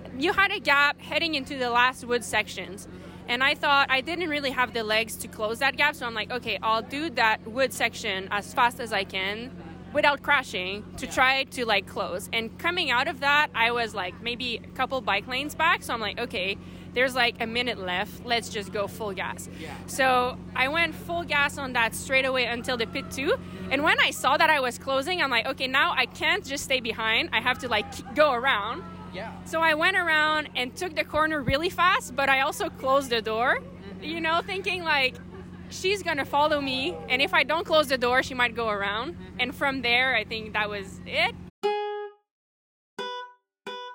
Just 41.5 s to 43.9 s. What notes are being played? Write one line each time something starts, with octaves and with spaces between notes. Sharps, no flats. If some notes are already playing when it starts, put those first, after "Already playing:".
G#4
B4
B4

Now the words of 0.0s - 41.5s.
you had a gap heading into the last wood sections. And I thought I didn't really have the legs to close that gap, so I'm like, okay, I'll do that wood section as fast as I can without crashing to try to like close. And coming out of that, I was like maybe a couple bike lanes back, so I'm like, okay, there's like a minute left. Let's just go full gas. So I went full gas on that straight away until the pit two. And when I saw that I was closing, I'm like, okay, now I can't just stay behind. I have to like go around. yeah. So I went around and took the corner really fast, but I also closed the door, mm-hmm. you know, thinking like she's gonna follow me, and if I don't close the door, she might go around. Mm-hmm. And from there, I think that was it.